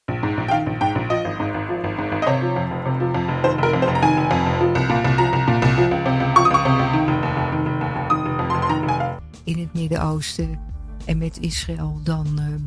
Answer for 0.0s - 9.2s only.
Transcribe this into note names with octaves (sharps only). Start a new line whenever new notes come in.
A#1
G#2
A#1
G5
D#3 F5
A#1
G#2 G5
A#1
F3 D#5
G#1
G#2
G#1
F3
G#1
G#2
G#1
D#5
C3 C#5
F3
F2
F1
C3
F3
F2
F1
D#3 C5
F1 A#4
F2
C5
F1
A#5
D#3 G#5
F1
F2
F1
F3
C2
A#2
C2
F3 A#5
C2
A#2
C2
F3
C#2
C3
C#2
F3 C#6
D#6
C#2 C#6
C3
C#2
D#3
F1
D#2
F1
D#3
F1
D#2
F1
D#3 D#6
F1
F2
C6
F1
C6
D#3 A#5
F1
G#5
F5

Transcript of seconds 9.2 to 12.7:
in het Midden-Oosten en met Israël dan, uh,